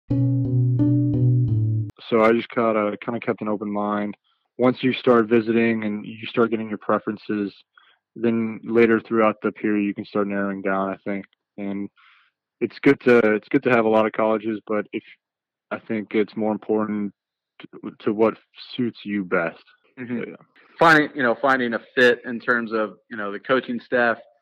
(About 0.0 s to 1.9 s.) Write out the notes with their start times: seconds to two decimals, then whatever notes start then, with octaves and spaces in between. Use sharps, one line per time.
0.10 B2 C#4
0.45 B2
0.79 B2 D4
1.14 B2
1.48 A2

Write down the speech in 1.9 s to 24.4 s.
so I just kind of kind of kept an open mind. Once you start visiting and you start getting your preferences, then later throughout the period you can start narrowing down. I think, and it's good to it's good to have a lot of colleges, but if I think it's more important to, what suits you best. Mm-hmm. So, yeah. Finding you know finding a fit in terms of you know the coaching staff,